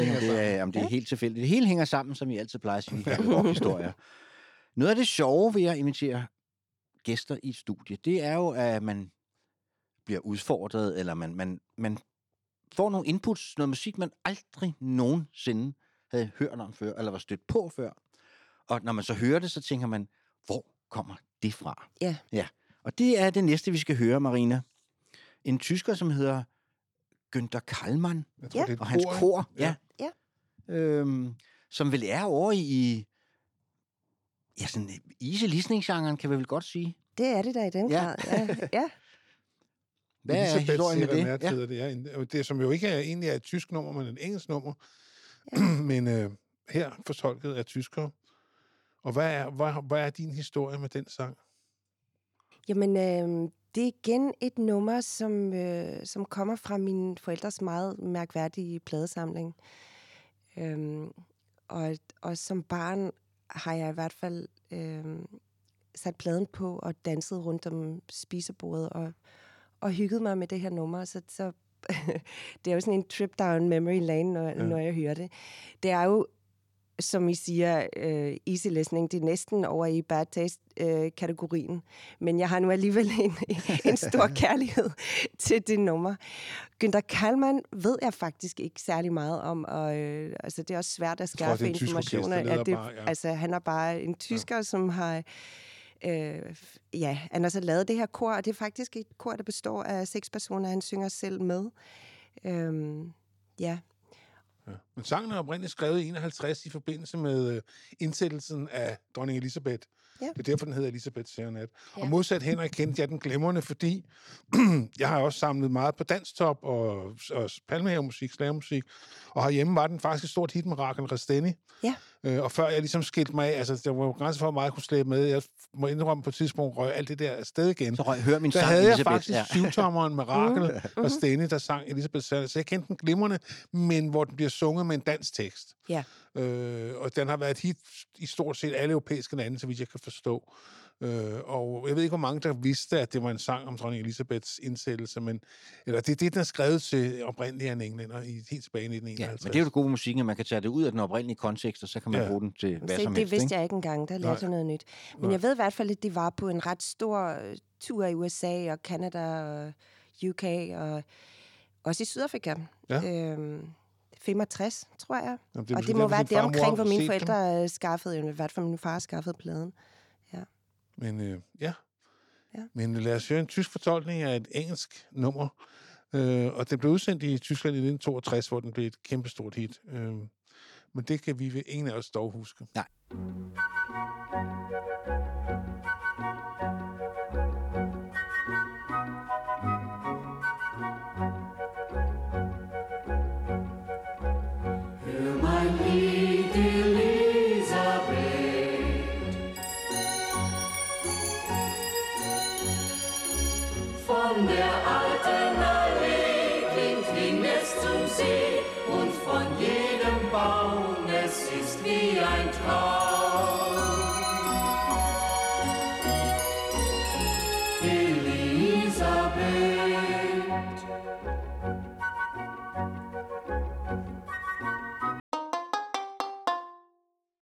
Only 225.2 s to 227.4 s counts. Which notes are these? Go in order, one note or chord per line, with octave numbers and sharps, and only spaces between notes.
D#4
F4
G#4
G4
G4
F4